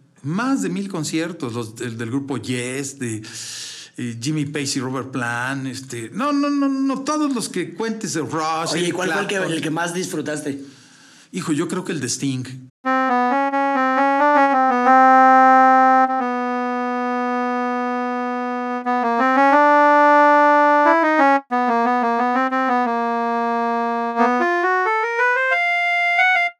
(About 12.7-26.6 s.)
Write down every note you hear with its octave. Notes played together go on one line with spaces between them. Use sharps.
C4
B3
C#4
C#4
C4
C#4
D4
C#4
C4
B3
C4
C4
B3
B3
A#3
C4
C#4
D4
E4
D#4
C#4
B3
A#3
B3
A#3
B3
C4
C4
B3
A#3
B3
F4
F#4
A4
A#4
B4
C5
F5
F#5
F5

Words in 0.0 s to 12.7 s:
Más de mil conciertos, los del, del grupo Yes, de eh, Jimmy Pacey, Robert Plant, este, no, no, no, no, todos los que cuentes de Rush. Oye, ¿y cuál fue el que, el que más disfrutaste? Hijo, yo creo que el de Sting.